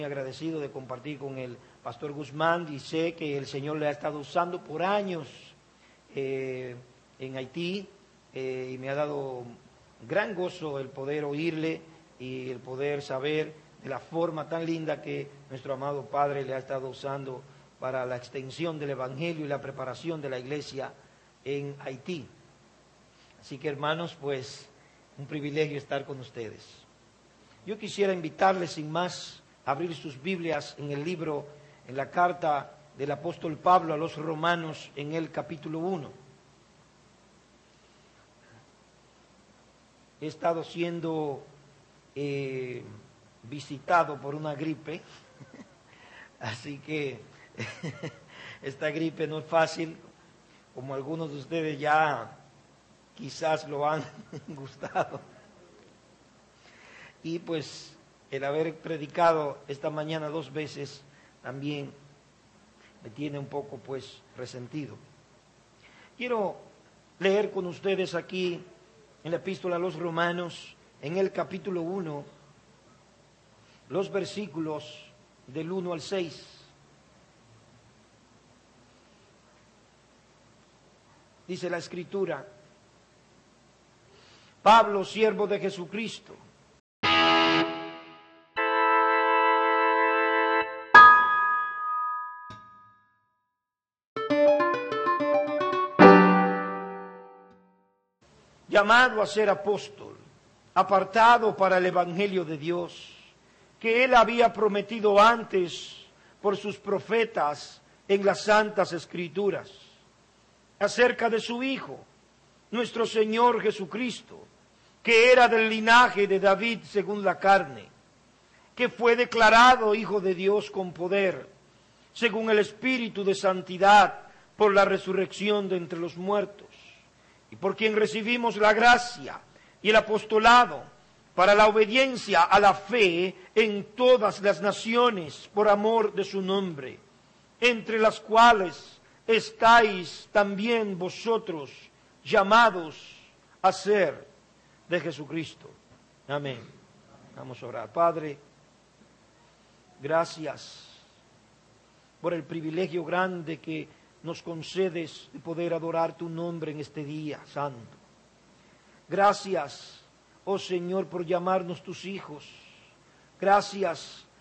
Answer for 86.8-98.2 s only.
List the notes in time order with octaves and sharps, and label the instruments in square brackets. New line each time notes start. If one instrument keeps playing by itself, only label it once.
[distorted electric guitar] E4 G#4
[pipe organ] E4 A4 C5 A5 B5 E6
[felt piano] B5 D#6 G#6
[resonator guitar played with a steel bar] A4
D4
G#5
F4
B4
A4
F4
D4
G5
D4
F#4
F#4
[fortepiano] F#3 D4 G4 B4